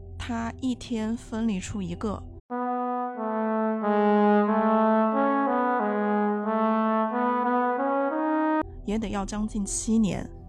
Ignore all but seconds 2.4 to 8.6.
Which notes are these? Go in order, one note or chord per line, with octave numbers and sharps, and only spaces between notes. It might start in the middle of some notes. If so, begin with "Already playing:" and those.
B3
A3
G#3
A3
C#4
B3
G#3
A3
B3
B3
C#4
D#4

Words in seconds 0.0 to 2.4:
她一天分离出一个，